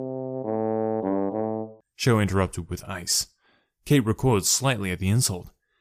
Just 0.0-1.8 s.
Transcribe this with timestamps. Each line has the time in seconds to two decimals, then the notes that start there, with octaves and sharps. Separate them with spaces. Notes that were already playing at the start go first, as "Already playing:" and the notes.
Already playing: C3
0.44 A2
1.03 G2
1.32 A2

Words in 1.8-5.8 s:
Sho interrupted with ice. Kate recoiled slightly at the insult.